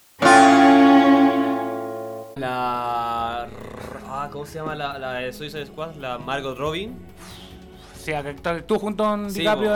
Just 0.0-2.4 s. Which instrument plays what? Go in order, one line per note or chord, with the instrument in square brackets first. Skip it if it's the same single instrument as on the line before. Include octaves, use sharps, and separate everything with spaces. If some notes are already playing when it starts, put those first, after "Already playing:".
[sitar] A2 F4 [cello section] C#4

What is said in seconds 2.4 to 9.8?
La. Ah, ¿cómo se llama la, la de Suicide Squad? La Margot Robin. Sí, que actúa- tú junto con Sí, DiCaprio po.